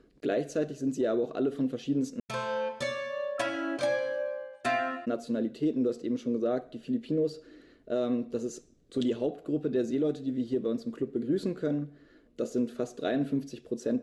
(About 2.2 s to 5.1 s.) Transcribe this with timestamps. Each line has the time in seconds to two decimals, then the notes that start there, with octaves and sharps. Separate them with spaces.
2.30 A3 C5
2.81 C#5 D5
3.39 C#4 E4 G#5
3.79 C5 D5 G#5
4.65 C4 F4 E5